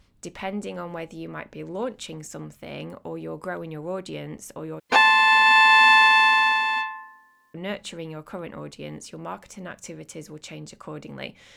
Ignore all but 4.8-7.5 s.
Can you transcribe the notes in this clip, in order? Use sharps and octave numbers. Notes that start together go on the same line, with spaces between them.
A5 C6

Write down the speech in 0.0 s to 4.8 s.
depending on whether you might be launching something or you're growing your audience or you're